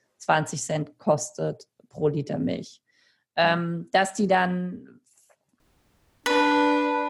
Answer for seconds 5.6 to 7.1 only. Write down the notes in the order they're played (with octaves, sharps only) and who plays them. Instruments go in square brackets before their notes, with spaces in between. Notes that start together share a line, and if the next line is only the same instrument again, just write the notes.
[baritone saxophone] D4 [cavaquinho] B4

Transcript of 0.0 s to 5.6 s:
20 Cent kostet pro Liter Milch. Ähm, dass die dann